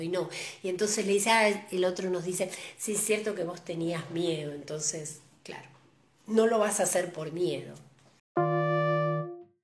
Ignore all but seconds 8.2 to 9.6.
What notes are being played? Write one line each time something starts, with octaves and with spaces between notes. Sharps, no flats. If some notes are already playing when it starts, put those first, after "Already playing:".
D#3 F4 D5